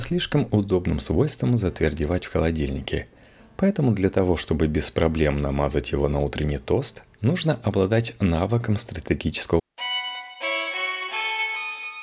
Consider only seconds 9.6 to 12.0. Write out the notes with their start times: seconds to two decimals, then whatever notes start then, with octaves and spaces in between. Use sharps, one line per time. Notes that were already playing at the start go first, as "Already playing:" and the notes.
9.77 F#5 B5
10.40 E4 C#5
10.72 F#4 C#6
11.10 A4 G#5
11.53 D#6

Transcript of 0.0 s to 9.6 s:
слишком удобным свойством затвердевать в холодильнике, поэтому для того, чтобы без проблем намазать его на утренний тост, нужно обладать навыком стратегического